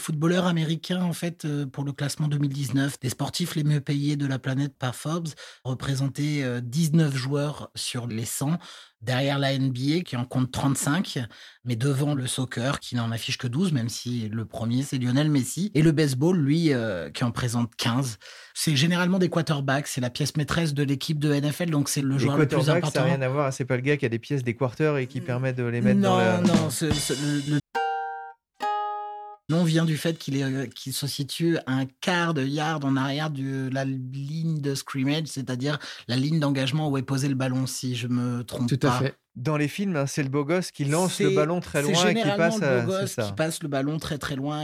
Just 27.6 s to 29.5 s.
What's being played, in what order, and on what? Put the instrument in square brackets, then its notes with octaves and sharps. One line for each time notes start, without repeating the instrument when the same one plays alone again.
[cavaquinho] A#4 G5
G#4 D#5